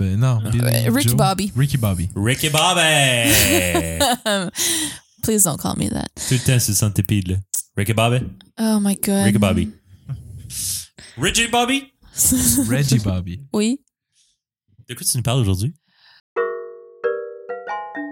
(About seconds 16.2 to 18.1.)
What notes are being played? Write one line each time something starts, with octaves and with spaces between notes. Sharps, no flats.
F#4 G#4 A#4 C5 E5 C#6
G4 A#4 B4 D5
B4 F5
C5 E5 G#5 C6
D4 E5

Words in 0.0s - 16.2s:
euh, non, Billy Euh, Ricky Joe. Bobby. Ricky Bobby. Ricky Bobby! Please don't call me that. Tout le temps sur centipede, là. Ricky Bobby? Oh my god. Ricky Bobby. Reggie Bobby? Reggie Bobby. oui. De quoi tu nous parles aujourd'hui?